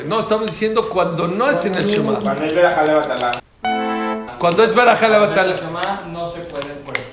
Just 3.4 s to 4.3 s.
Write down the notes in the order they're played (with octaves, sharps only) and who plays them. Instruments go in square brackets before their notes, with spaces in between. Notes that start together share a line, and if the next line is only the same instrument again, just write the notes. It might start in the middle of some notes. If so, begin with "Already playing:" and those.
[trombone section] A3 [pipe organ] C4 E4 A4 [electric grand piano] F#5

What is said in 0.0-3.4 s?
No, estamos diciendo cuando no es en el Shema. Cuando es batalá.